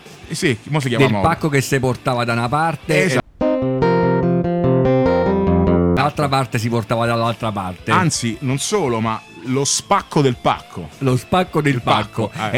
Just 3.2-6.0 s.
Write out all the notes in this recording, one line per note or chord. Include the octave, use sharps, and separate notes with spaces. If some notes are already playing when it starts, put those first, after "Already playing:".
C4 D#4
C3
F3 A#4
C3
F3
F3
C3
C4
F2 A#4
G3
F2
F2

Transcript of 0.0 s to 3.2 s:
Eh Sì, come si chiama del moda? pacco che si portava da una parte e Esatto.